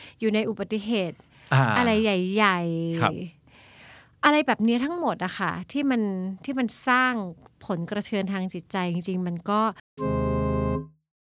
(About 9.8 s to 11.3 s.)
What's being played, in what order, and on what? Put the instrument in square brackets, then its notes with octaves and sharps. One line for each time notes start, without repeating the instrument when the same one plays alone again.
[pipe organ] D#2 C3 G#3 C5